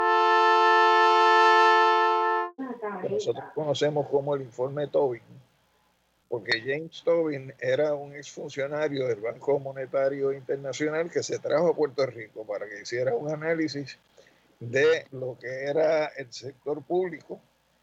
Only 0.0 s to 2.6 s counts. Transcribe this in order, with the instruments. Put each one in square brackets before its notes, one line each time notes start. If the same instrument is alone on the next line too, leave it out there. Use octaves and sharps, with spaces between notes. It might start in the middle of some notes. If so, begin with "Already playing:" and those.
Already playing: [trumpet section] F4 A4